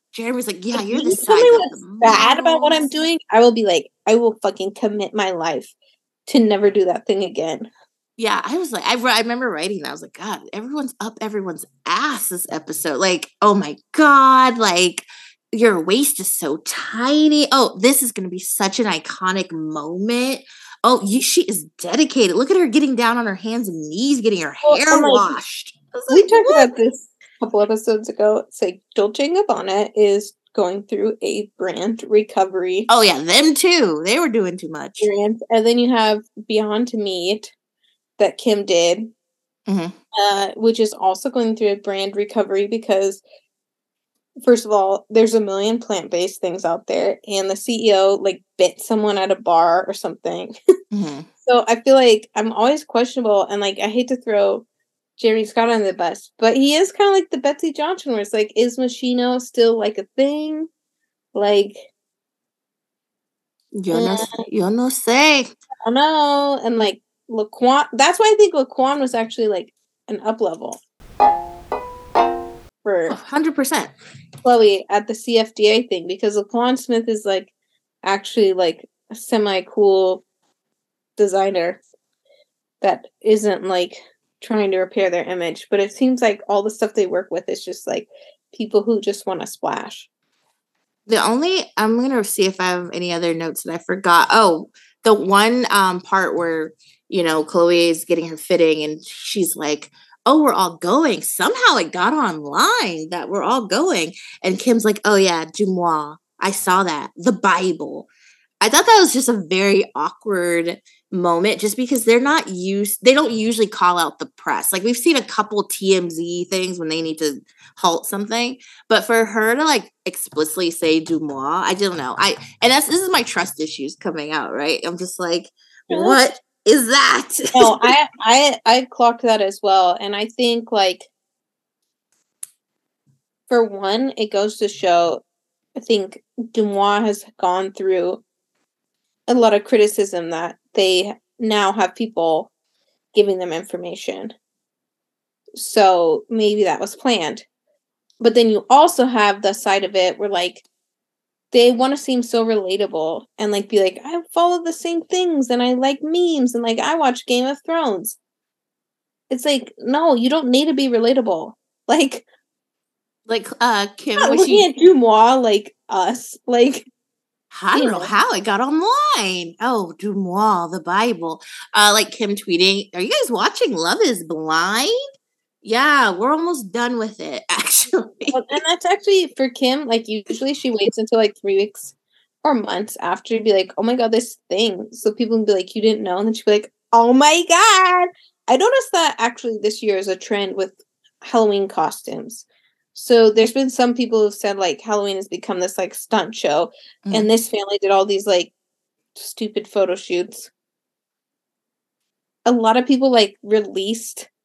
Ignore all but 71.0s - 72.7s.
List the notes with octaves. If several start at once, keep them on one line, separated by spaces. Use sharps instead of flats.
F3 E5 G#5
B4
C4 F4 A#4